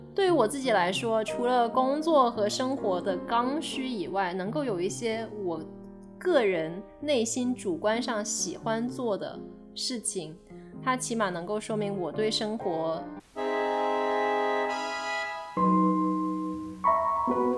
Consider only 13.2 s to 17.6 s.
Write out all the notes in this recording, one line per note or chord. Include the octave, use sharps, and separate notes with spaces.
C4 D#4 G#4 E5
E5 G#5 B5 D#6 F6
F#3 D#4 B4 C6
E5 A#5 B5 C#6
B3 F#4 B4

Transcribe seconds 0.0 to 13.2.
对于我自己来说，除了工作和生活的刚需以外，能够有一些我个人内心主观上喜欢做的事情，它起码能够说明我对生活